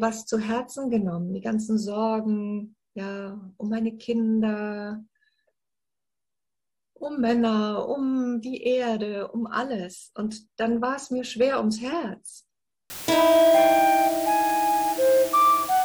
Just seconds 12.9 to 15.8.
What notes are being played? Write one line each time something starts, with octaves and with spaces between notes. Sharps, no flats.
D#4 E4
G5
G#5
C5
D6
F#5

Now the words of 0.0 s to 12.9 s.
was zu Herzen genommen, die ganzen Sorgen, ja, um meine Kinder, um Männer, um die Erde, um alles. Und dann war es mir schwer ums Herz.